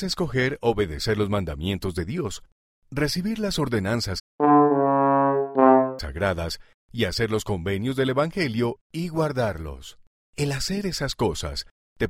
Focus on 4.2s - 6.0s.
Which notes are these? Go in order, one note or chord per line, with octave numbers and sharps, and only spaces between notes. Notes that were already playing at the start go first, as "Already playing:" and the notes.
D3
C#3
C3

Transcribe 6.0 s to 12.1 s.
sagradas y hacer los convenios del Evangelio y guardarlos. El hacer esas cosas te